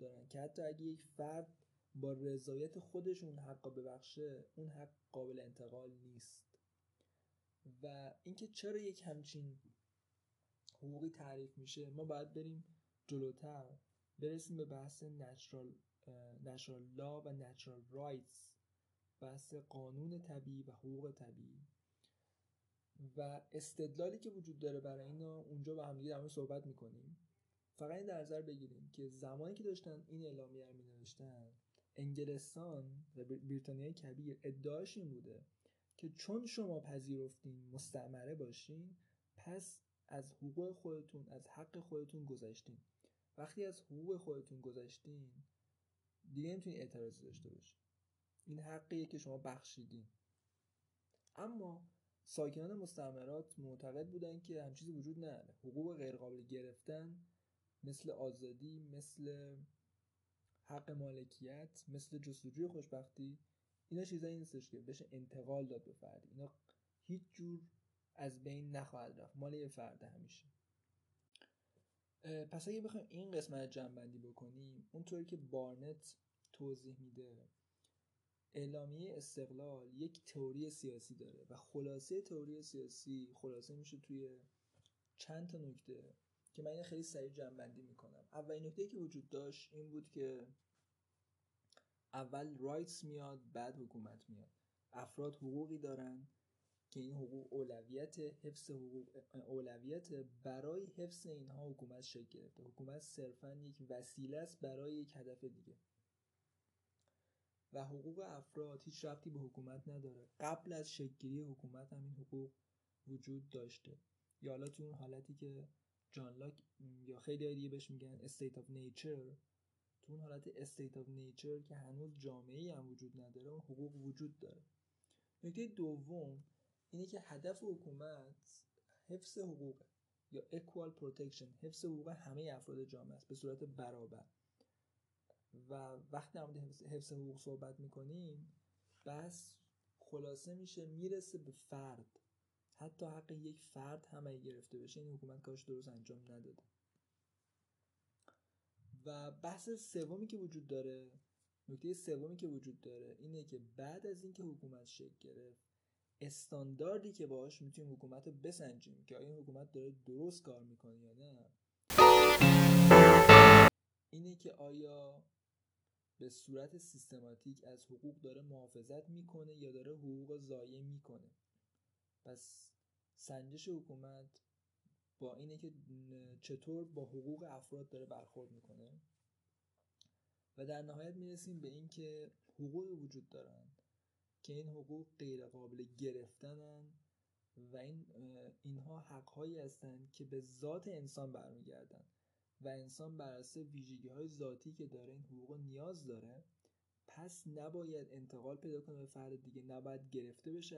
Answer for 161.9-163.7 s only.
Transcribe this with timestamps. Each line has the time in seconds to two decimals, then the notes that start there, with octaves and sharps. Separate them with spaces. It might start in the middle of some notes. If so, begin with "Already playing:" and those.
161.98 F#4 A4 B4 D5 A5 A#5 D#6
162.41 C#3 F3 F4 E7
162.91 F2 E3 G4 A4 B4 C#5
163.29 A1 G#2 G#3 A4 C#5 D6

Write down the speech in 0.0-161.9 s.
دارن که حتی اگه یک فرد با رضایت خودشون حق ببخشه اون حق قابل انتقال نیست. و اینکه چرا یک همچین حقوقی تعریف میشه ما باید بریم جلوتر برسیم به بحث نچرال نچرال لا و نچرال رایتس بحث قانون طبیعی و حقوق طبیعی. و استدلالی که وجود داره برای اینا اونجا با همدیگه در صحبت می‌کنیم. فقط این در نظر بگیریم که زمانی که داشتن این اعلامیه رو می نوشتن انگلستان و بریتانیای کبیر ادعاش این بوده که چون شما پذیرفتین مستعمره باشین پس از حقوق خودتون از حق خودتون گذشتین. وقتی از حقوق خودتون گذشتین دیگه نمی‌تونین اعتراضی داشته باشین. این حقیه که شما بخشیدین. اما ساکنان مستعمرات معتقد بودن که هم چیزی وجود نداره. حقوق غیرقابل گرفتن مثل آزادی مثل حق مالکیت مثل جستجوی خوشبختی اینا چیزایی نیستش که بشه انتقال داد به فردی. اینا هیچ جور از بین نخواهد رفت. مال یه فرد همیشه. پس اگه بخوایم این قسمت جنبندی بکنیم اونطوری که بارنت توضیح میده اعلامیه استقلال یک تئوری سیاسی داره و خلاصه تئوری سیاسی خلاصه میشه توی چند تا نکته که من خیلی سریع جنبندی می‌کنم. اولین نکته که وجود داشت این بود که اول rights میاد بعد حکومت میاد. افراد حقوقی دارن که این حقوق اولویت حفظ حقوق اولویت برای حفظ اینها حکومت شکل گرفته. حکومت صرفا یک وسیله است برای یک هدف دیگه. و حقوق افراد هیچ ربطی به حکومت نداره. قبل از شکلگیری حکومت هم این حقوق وجود داشته. یا حالا تو اون حالتی که جان لاک یا خیلی دیگه بهش میگن state of nature تو اون حالت state of nature که هنوز جامعه هم وجود نداره اون حقوق وجود داره. نکته دوم اینه که هدف حکومت حفظ حقوق یا equal protection حفظ حقوق همه افراد جامعه است به صورت برابر. و وقتی در حفظ حقوق صحبت می‌کنیم بس خلاصه میشه می‌رسه به فرد. حتی حق یک فرد هم اگه گرفته بشه این حکومت کارش درست انجام نداده. و بحث سومی که وجود داره نکته سومی که وجود داره اینه که بعد از اینکه حکومت شکل گرفت استانداردی که باش می‌تونیم حکومت رو بسنجیم که آیا این حکومت داره درست کار می‌کنه یا نه